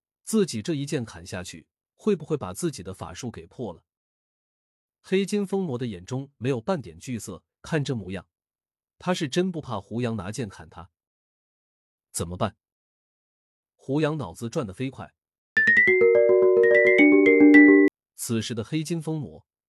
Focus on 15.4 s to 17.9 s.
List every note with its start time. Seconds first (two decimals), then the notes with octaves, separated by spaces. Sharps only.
15.57 A6
15.67 A#6
15.77 B6
15.87 F#4 C7
16.01 A#4
16.15 D5
16.29 F#4
16.42 F#4
16.57 A#4
16.63 A#6
16.71 D5 B6
16.85 F#4 C7
16.98 D4 C#7
17.12 G4
17.26 A#4 C7
17.40 D4
17.54 D4 B6
17.68 G4